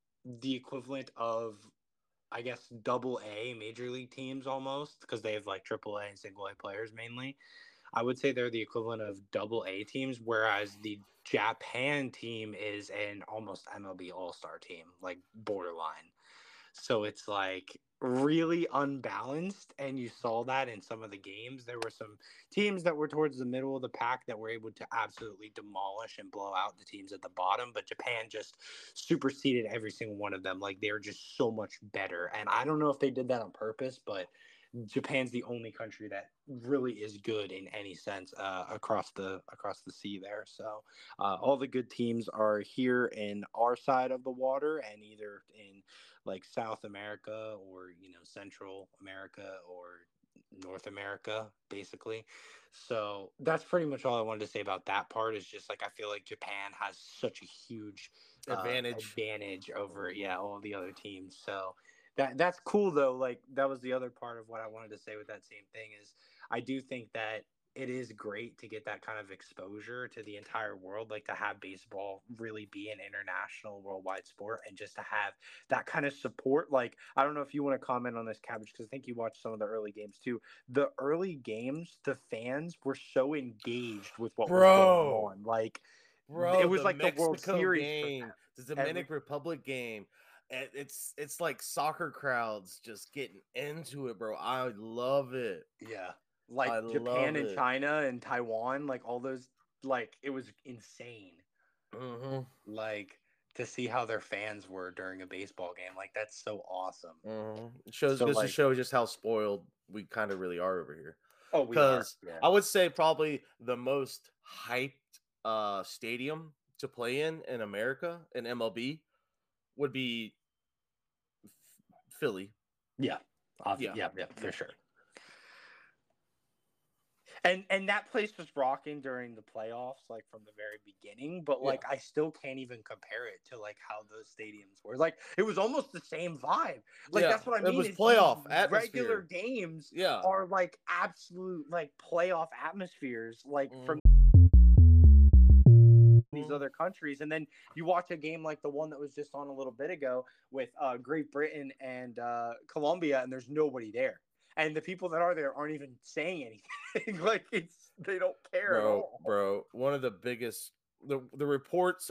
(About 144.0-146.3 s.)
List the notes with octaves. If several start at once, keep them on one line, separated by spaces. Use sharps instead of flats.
F1
F2
A#1
E2
C#2
B1
C2
A#2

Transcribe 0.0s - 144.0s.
the equivalent of I guess double A major league teams almost because they have like triple A and single A players mainly. I would say they're the equivalent of double A teams, whereas the Japan team is an almost MLB All Star team, like borderline. So it's like really unbalanced. And you saw that in some of the games. There were some teams that were towards the middle of the pack that were able to absolutely demolish and blow out the teams at the bottom. But Japan just superseded every single one of them. Like they were just so much better. And I don't know if they did that on purpose, but Japan's the only country that really is good in any sense uh, across the across the sea there. So uh, all the good teams are here in our side of the water, and either in like South America or you know Central America or North America, basically. So that's pretty much all I wanted to say about that part. Is just like I feel like Japan has such a huge uh, Advantage. advantage over yeah all the other teams. So that that's cool though. Like that was the other part of what I wanted to say with that same thing is I do think that it is great to get that kind of exposure to the entire world, like to have baseball really be an international worldwide sport and just to have that kind of support. Like, I don't know if you want to comment on this, Cabbage, because I think you watched some of the early games too. The early games, the fans were so engaged with what Bro. was going on. Like, Bro, It was like the World Mexico Series game, the Dominican Every- Republic game. It's it's like soccer crowds just getting into it, bro. I love it. Yeah. Like I Japan and it. China and Taiwan, like all those, like it was insane. hmm Like to see how their fans were during a baseball game. Like that's so awesome. hmm It shows So, goes like- to show just how spoiled we kind of really are over here. Oh, because Yeah. I would say probably the most hyped uh stadium to play in in America in MLB would be Philly. Yeah. Yeah. yeah, yeah, for sure. And and that place was rocking during the playoffs, like from the very beginning. But like, I still can't even compare it to like how those stadiums were. Like, it was almost the same vibe. Like Yeah, that's what I mean. it was playoff atmosphere. Regular games Yeah. are like absolute like playoff atmospheres like from